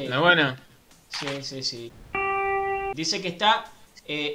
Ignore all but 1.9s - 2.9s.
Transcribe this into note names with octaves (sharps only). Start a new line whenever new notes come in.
G4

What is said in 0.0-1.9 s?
es buena. sí, sí, sí.